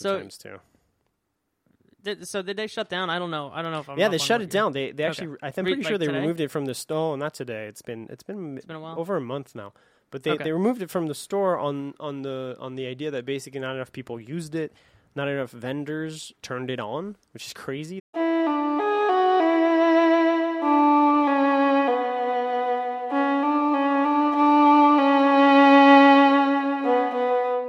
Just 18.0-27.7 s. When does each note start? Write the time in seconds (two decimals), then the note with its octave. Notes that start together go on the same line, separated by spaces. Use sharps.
18.16 E4
18.46 D4
18.78 G#4
19.09 F#4
19.40 E4
20.63 D4
21.27 C#4
21.87 B3
23.11 C#4
23.43 D4
23.74 C#4
24.05 D4
24.36 D4
24.98 C#4
26.85 B3
27.16 B3